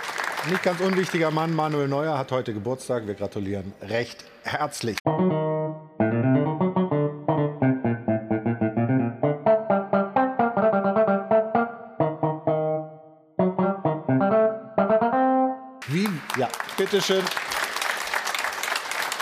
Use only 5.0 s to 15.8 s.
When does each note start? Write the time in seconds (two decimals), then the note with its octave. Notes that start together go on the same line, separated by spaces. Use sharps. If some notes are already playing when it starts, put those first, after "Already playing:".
5.07 D#3
5.19 F#3
5.30 D#3
6.00 A2
6.12 A#2
6.23 C3
6.35 D3
6.46 D#3
6.61 F#3
6.76 F#3
6.91 D3
7.28 D#3
7.38 D3
7.62 C3
7.84 A#2
8.08 A2
8.31 A2
8.46 A#2
8.61 A2
8.77 A#2
8.89 C3
8.99 A#2
9.23 D3
9.46 A3
9.70 G3
9.93 G3
10.16 C4
10.39 A#3
10.57 G3
10.62 A3
10.73 G3
10.84 G3
10.96 A3
11.07 G3
11.31 A3
11.55 A#3
12.00 D#3
12.23 D#3
12.47 D#3
13.39 F#3
13.59 F#3
13.63 G3
13.85 D#3
14.09 C3
14.21 G3
14.31 A3
14.78 G3
14.90 A3
15.01 A#3
15.13 C4